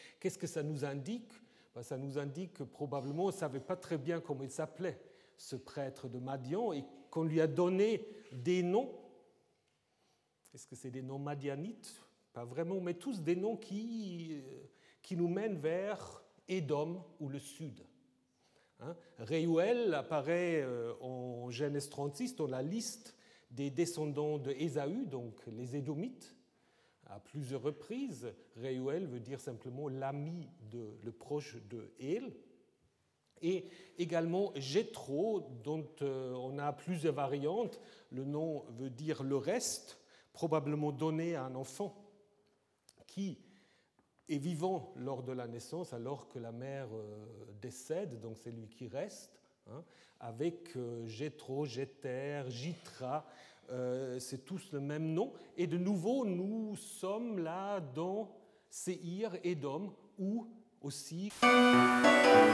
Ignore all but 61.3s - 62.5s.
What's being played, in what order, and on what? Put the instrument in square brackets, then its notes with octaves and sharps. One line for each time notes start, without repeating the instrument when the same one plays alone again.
[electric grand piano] B3 [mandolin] D5 F#5
[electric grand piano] B2
[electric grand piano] D4 [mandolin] C#5 E5
[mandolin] G4 B4
[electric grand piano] A2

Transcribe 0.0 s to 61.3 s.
qu'est-ce que ça nous indique? Ça nous indique que probablement on ne savait pas très bien comment il s'appelait, ce prêtre de Madian, et qu'on lui a donné des noms. Est-ce que c'est des noms madianites? Pas vraiment, mais tous des noms qui, euh, qui nous mènent vers Édom ou le sud. Hein apparaît euh, en Genèse 36 dans la liste des descendants de Ésaü, donc les Édomites à plusieurs reprises. Réuel veut dire simplement l'ami, de, le proche de El. Et également Jétro, dont euh, on a plusieurs variantes. Le nom veut dire le reste, probablement donné à un enfant qui est vivant lors de la naissance alors que la mère euh, décède, donc c'est lui qui reste. Hein, avec euh, Jétro, Jéter, Jitra, euh, c'est tous le même nom. Et de nouveau, nous sommes là dans Séhir, Édom, ou aussi